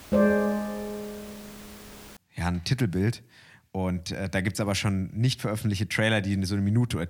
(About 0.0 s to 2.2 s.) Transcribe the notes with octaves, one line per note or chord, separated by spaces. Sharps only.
G#3 C5 D5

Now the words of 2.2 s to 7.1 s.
ja, ein Titelbild. Und äh, da gibt es aber schon nicht veröffentlichte Trailer, die so eine Minute oder